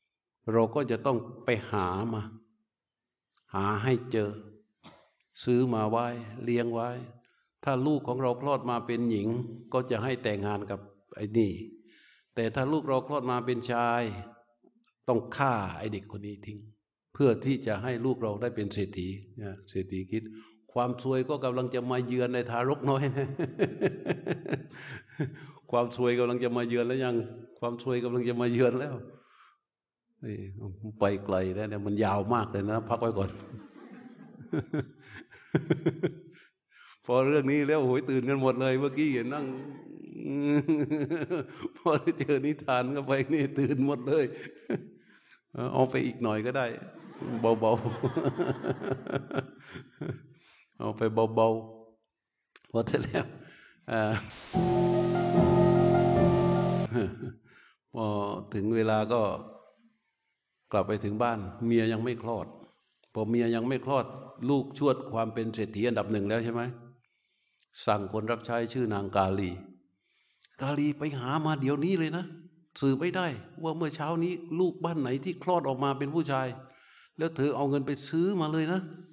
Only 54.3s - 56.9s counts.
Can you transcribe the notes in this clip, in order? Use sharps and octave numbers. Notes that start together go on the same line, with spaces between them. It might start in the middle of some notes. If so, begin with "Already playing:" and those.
F1 F2 F3 F#5
D#5
D#5
F5
F1 F2 F3 D#5
D#5
F5
F5
F1 F2 F3 D5
D#5
F5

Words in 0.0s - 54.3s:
เราก็จะต้องไปหามาหาให้เจอซื้อมาไว้เลี้ยงไว้ถ้าลูกของเราคลอดมาเป็นหญิงก็จะให้แต่งงานกับไอ้นี่แต่ถ้าลูกเราคลอดมาเป็นชายต้องฆ่าไอ้เด็กคนนี้ทิ้งเพื่อที่จะให้ลูกเราได้เป็นเศรษฐีเศรษฐีคิดความซวยก็กำลังจะมาเยือนในทารกน้อยนะความซวยกำลังจะมาเยือนแล้วยังความซวยกำลังจะมาเยือนแล้วนี่ไปไกลแล้วเนี่ยมันยาวมากเลยนะ พักไว้ก่อนพอเรื่องนี้แล้วโหยตื่นกันหมดเลย เมื่อกี้เห็นนั่งพอเจอนิทานก็ไปนี่ตื่นหมดเลยเอาไปอีกหน่อยก็ได้เบาๆเอาไปเบาๆพอเสร็จแล้ว